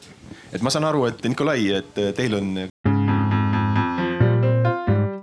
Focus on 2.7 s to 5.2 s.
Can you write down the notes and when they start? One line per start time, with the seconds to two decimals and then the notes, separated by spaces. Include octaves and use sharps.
2.85 G#2 C#3
3.08 F2
3.31 F2
3.53 F2
3.76 F2
3.98 F3
4.20 A#2 G3
4.43 C4
4.65 F4
4.87 G#2 G3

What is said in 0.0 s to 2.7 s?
et ma saan aru, et Nikolai, et teil on